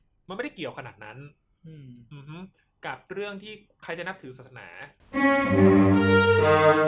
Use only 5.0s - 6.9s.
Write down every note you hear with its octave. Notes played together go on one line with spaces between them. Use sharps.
C#4
G2
A#4
D#3